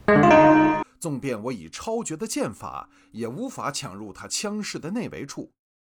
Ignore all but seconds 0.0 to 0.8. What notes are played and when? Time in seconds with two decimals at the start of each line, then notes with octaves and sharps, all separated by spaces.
0.08 G#3
0.16 D3
0.23 F4
0.31 D#4